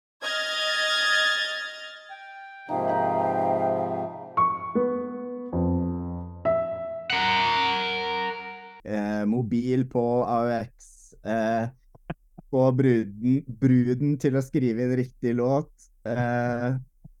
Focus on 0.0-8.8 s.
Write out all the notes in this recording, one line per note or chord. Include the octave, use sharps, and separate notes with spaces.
D#5 F6 G#6 A6
G5
G#2 C3 F3 A#3 D#4 E5 F5 G5
D#4 B4 B5
C#6
B3
F2
E5
A#4 F#5